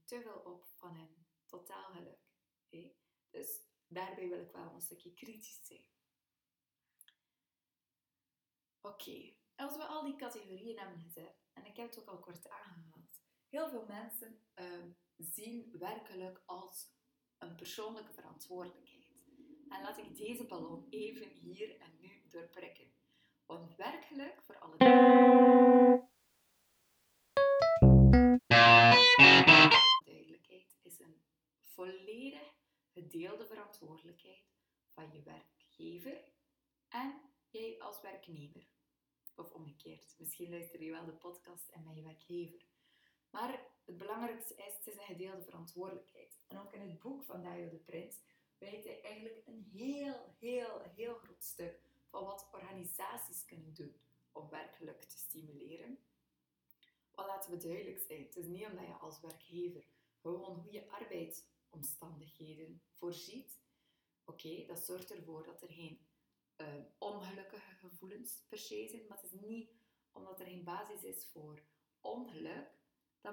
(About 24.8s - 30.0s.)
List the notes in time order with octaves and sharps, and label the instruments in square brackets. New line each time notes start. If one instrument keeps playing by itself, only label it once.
[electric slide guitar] B3 C4
[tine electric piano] C#5
E5
C2
B3
[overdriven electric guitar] A#2
B4
C#3 F#4
D#3 E4
A#4 C6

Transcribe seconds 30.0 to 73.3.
duidelijkheid, is een volledig gedeelde verantwoordelijkheid van je werkgever en jij als werknemer. Of omgekeerd. Misschien luister je wel de podcast en ben je werkgever. Maar het belangrijkste is, het is een gedeelde verantwoordelijkheid. En ook in het boek van Dario de Prins weet hij eigenlijk een heel, heel, heel groot stuk van wat organisaties kunnen doen om werkelijk te stimuleren. Wat laten we duidelijk zijn, het is niet omdat je als werkgever gewoon goede arbeidsomstandigheden voorziet. Oké, dat zorgt ervoor dat er geen uh, ongelukkige gevoelens per se zijn, maar het is niet omdat er geen basis is voor ongeluk, dat